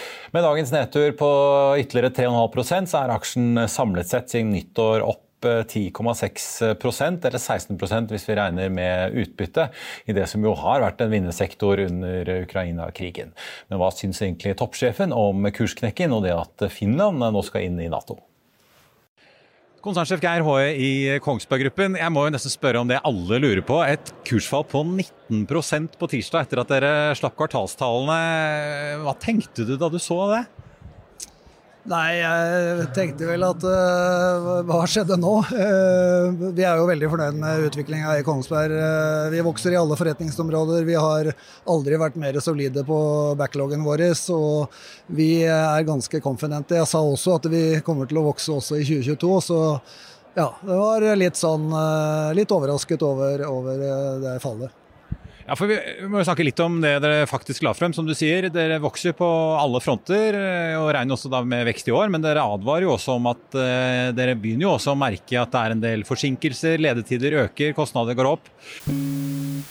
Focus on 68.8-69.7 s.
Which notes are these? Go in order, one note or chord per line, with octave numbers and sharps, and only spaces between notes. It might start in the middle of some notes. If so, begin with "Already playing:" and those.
D3 C4 C#4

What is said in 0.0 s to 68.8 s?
Med dagens nedtur på ytterligere 3,5 så er aksjen samlet sett siden nyttår opp 10,6% eller 16% hvis vi regner med utbytte, i det som jo har vært en vinnersektor under Ukraina-krigen. Men hva syns egentlig toppsjefen om kursknekken og det at Finland nå skal inn i Nato? Konsernsjef Geir Håe i Kongsberg Gruppen. Jeg må jo nesten spørre om det alle lurer på. Et kursfall på 19% på tirsdag etter at dere slapp kvartalstallene. Hva tenkte du da du så det? Nei, jeg tenkte vel at uh, hva skjedde nå? Uh, vi er jo veldig fornøyd med utviklinga i Kongsberg. Uh, vi vokser i alle forretningsområder. Vi har aldri vært mer solide på backloggen vår. Og vi er ganske confidente. Jeg sa også at vi kommer til å vokse også i 2022. Så ja, det var litt sånn litt overrasket over, over det fallet. Ja, for Vi må jo snakke litt om det dere faktisk la frem. Som du sier, Dere vokser på alle fronter og regner også da med vekst i år. Men dere advarer jo også om at eh, dere begynner jo også å merke at det er en del forsinkelser, ledetider øker, kostnader går opp.